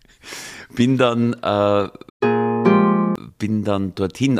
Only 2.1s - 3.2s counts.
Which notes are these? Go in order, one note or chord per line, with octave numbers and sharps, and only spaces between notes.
A#2 G#4
F3 G#3 G4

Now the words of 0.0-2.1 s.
bin dann, äh,